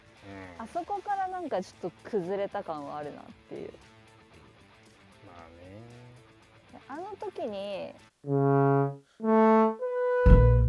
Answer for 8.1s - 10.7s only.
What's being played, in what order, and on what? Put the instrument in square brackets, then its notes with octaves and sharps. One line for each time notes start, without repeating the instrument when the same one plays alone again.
[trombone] C#3
A3
B4
[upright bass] A#1 A#3